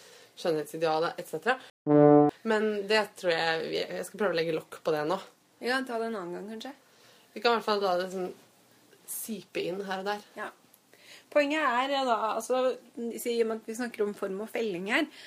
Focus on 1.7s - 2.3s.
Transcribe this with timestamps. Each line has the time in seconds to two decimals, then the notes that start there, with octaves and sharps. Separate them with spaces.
1.86 D3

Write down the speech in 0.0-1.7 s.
skjønnhetsidealet etc.